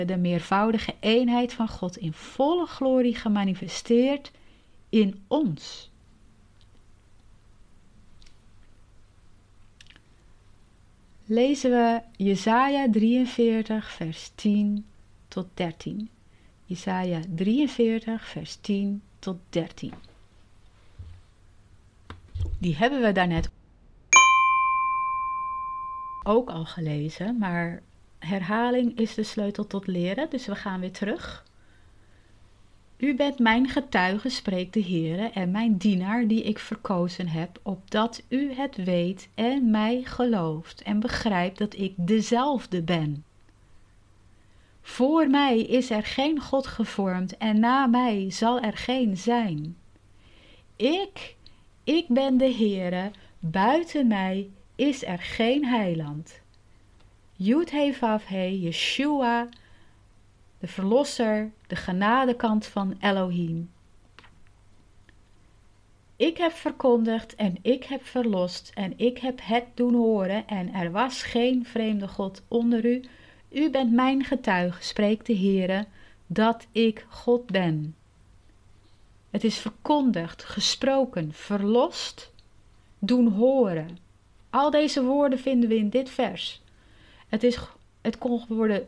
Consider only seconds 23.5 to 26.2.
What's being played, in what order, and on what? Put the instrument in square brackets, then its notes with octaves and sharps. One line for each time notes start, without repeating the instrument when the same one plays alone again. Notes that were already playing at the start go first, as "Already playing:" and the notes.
[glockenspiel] C6 D7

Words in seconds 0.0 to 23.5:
de meervoudige eenheid van God in volle glorie gemanifesteerd in ons. lezen we Jesaja 43, vers 10 tot 13. Jesaja 43, vers 10 tot 13. Die hebben we daarnet